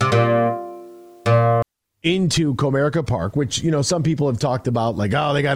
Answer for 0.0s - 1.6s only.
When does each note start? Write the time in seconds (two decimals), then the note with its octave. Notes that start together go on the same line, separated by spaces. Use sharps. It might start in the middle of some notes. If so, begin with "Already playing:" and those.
0.01 C3
0.12 A#2
1.26 A#2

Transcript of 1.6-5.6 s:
into Comerica Park, which, you know, some people have talked about, like, oh, they got